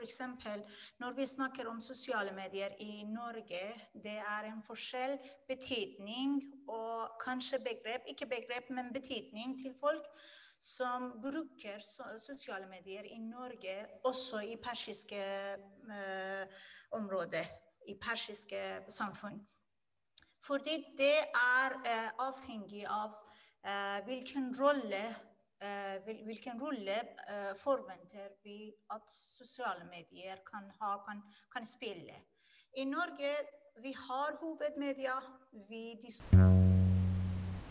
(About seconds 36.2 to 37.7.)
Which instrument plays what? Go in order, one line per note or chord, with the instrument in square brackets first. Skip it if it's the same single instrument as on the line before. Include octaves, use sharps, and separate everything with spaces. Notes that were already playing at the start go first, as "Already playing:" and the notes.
[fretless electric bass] F#2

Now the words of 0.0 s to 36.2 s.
eksempel, Når vi snakker om sosiale medier i Norge, det er en forskjell betydning og kanskje begrep, ikke begrep, men betydning til folk som bruker sosiale medier i Norge, også i persiske uh, områder, i persiske samfunn. Fordi det er uh, avhengig av uh, hvilken rolle hvilken rolle forventer vi at sosiale medier kan, ha, kan, kan spille. I Norge vi har hovedmedia, vi,